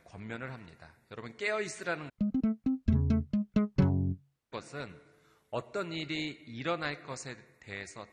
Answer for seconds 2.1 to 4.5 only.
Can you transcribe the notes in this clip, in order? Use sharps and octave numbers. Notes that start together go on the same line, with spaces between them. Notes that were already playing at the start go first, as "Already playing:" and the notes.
G#3
C4
A3
C4
E2 C#3 A3
A3
G#3
G#3
F#2 C#3 F#3